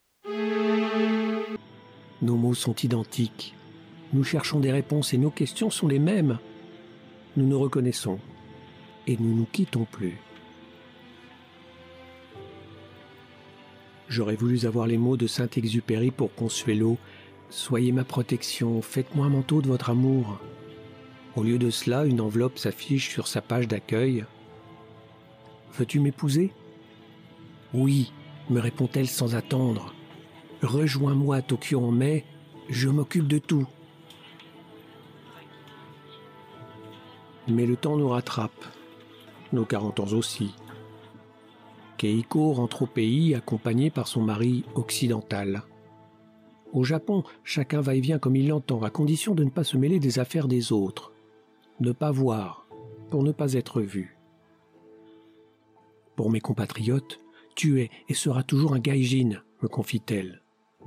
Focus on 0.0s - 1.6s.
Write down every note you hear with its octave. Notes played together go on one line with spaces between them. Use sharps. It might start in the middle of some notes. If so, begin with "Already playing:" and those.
A3 G#4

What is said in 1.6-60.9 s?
Nos mots sont identiques. Nous cherchons des réponses et nos questions sont les mêmes. Nous nous reconnaissons et nous nous quittons plus. J'aurais voulu avoir les mots de Saint-Exupéry pour Consuelo. Soyez ma protection, faites-moi un manteau de votre amour. Au lieu de cela, une enveloppe s'affiche sur sa page d'accueil. Veux-tu m'épouser? Oui, me répond-elle sans attendre. Rejoins-moi à Tokyo en mai, je m'occupe de tout. Mais le temps nous rattrape, nos 40 ans aussi. Keiko rentre au pays accompagnée par son mari occidental. Au Japon, chacun va et vient comme il l'entend, à condition de ne pas se mêler des affaires des autres. Ne pas voir, pour ne pas être vu. Pour mes compatriotes, tu es et seras toujours un gaijin, me confie-t-elle.